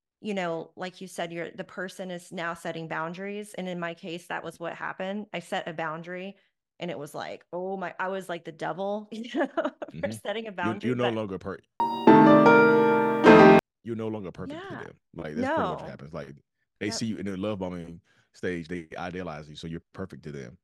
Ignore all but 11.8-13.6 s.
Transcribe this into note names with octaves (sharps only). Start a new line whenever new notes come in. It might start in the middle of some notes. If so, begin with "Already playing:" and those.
Already playing: A#5
C3 D#3 A3 A5
D5
A#4
F2 D#3 A3 C4 D#4
G4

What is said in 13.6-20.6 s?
you're no longer perfect yeah. to them like that's no. pretty much what happens like they yep. see you in their love bombing stage, they idealize you, so you're perfect to them.